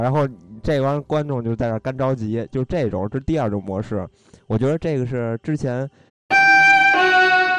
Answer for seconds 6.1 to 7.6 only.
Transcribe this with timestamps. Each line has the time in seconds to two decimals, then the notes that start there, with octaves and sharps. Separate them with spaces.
6.31 G5
6.97 F#4